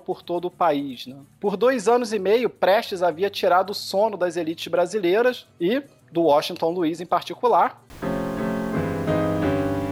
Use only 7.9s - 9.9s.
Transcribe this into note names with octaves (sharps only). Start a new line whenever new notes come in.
C3 F3 A3 C#4
C3 F3 A3 C#4
G2 E3 G#3 C4
G2 E3 G#3 C4 D#4
G2 D3 G3 C#4